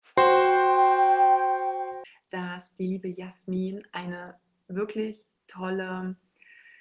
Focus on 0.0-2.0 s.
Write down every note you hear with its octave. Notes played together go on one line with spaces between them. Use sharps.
F#4 C5 G5 C6